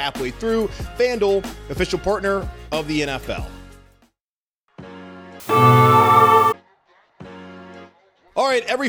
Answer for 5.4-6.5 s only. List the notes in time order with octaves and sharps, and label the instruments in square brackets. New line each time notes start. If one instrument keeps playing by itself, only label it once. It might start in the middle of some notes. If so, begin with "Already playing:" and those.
[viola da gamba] G#2 B2 [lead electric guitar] A4 [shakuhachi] D6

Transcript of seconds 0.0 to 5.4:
halfway through, FanDuel, official partner of the NFL.